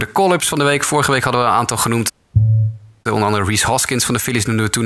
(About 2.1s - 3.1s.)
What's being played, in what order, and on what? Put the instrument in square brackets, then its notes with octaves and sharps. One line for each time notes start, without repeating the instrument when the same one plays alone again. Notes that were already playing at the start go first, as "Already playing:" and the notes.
[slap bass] A2